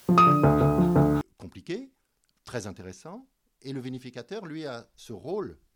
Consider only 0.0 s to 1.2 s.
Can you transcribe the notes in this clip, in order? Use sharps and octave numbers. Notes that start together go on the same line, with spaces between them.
F3
D#6
D3
D2
D2
F3
D2